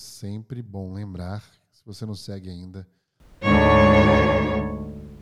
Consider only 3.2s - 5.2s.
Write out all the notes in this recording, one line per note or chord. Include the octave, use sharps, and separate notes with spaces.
D2 G#2 C#5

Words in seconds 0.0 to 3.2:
sempre bom lembrar se você não segue ainda,